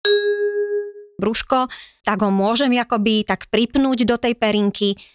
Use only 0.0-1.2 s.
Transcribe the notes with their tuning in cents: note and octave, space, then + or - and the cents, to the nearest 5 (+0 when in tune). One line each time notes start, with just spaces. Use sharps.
G#4 -15